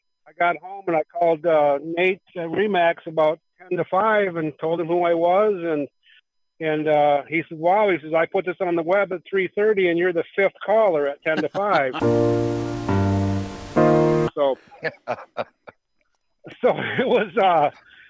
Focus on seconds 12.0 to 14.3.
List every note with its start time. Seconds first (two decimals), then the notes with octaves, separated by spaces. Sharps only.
12.01 A#2 A#3 D4 F4 A#4 D5
12.89 G2
13.76 D#3 A#3 F4 C5 D#5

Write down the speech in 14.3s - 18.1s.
so, so it was, uh,